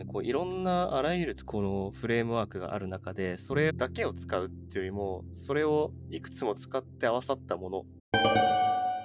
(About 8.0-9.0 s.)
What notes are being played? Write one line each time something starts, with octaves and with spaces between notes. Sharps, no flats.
G5
D5
F#5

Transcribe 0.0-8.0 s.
こういろんなあらゆるこのフレームワークがある中で、それだけを使うっていうよりも、それをいくつも使って合わさったもの